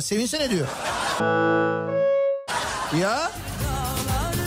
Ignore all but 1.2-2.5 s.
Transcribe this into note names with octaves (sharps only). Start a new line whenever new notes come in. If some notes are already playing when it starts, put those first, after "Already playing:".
Already playing: A2 E3
C#5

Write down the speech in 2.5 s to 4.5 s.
Ya.